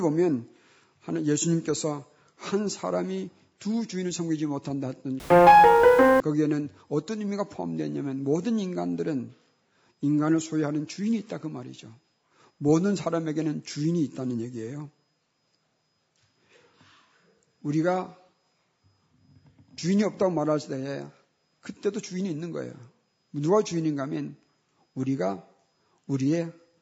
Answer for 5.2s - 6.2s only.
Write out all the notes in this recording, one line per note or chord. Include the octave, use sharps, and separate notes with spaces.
F3
G#5
A#4
B4
C4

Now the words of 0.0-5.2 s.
보면 예수님께서 한 사람이 두 주인을 섬기지 못한다 했던